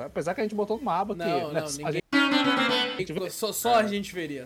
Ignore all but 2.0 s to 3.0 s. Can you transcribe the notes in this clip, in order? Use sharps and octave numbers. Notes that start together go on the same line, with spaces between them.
C#4 D#4
C4 D4
B3 C#4
A#3 C4
A3 B3